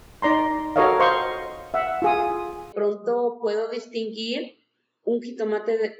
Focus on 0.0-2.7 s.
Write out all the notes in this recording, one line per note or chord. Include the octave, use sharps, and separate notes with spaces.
D#4 D5 A#5 C6
F#4 A4 A#4 C#5 D#5 F5
C5 D#5 F5 C6 C#6
E5 F#5
F4 G#4 D#6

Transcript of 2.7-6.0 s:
pronto puedo distinguir un jitomate